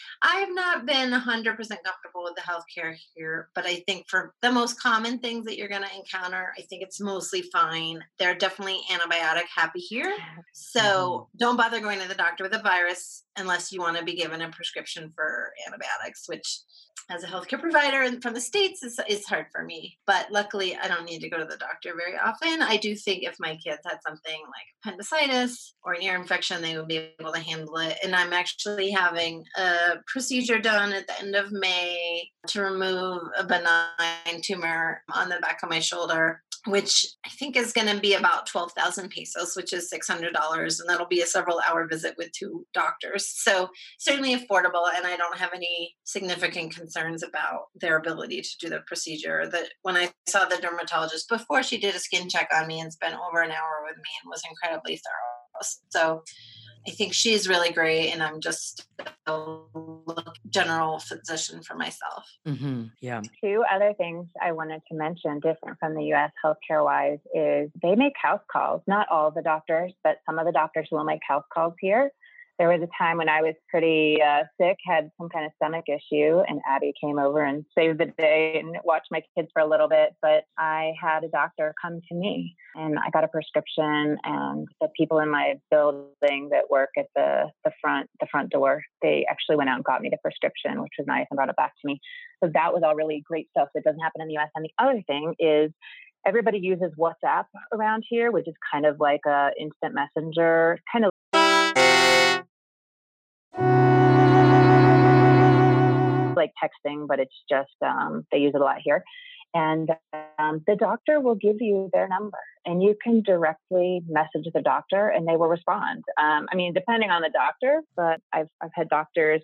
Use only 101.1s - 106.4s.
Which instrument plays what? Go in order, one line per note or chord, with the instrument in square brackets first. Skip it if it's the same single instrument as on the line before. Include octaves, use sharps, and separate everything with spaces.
[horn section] G3 E4
C3 F3 F#4
[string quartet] C3 D4 E4 F#4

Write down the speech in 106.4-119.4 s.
like texting, but it's just um, they use it a lot here. And um, the doctor will give you their number, and you can directly message the doctor, and they will respond. Um, I mean, depending on the doctor, but I've I've had doctors.